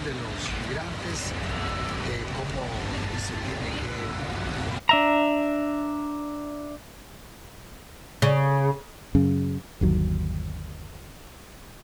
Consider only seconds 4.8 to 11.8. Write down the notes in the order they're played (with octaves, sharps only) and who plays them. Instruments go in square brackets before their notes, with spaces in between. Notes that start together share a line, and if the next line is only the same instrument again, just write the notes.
[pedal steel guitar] D4 E5 A#5
[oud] C#3
[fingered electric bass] F#2 C#3
G1 D#2 F#3